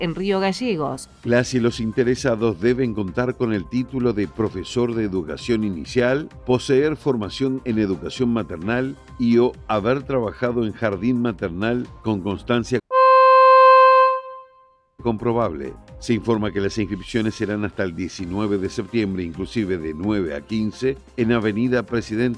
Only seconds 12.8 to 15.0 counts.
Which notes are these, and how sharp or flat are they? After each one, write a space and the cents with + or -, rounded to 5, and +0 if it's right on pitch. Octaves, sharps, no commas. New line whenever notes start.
C5 -5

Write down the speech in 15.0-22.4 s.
comprobable. Se informa que las inscripciones serán hasta el 19 de septiembre, inclusive de 9 a 15, en Avenida Presidente